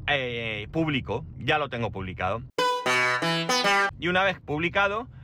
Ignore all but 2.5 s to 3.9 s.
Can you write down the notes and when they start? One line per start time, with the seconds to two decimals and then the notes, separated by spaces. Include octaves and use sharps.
2.58 B4
2.86 B2
3.22 E3
3.49 B3
3.64 G3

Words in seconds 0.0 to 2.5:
eh, publico, ya lo tengo publicado.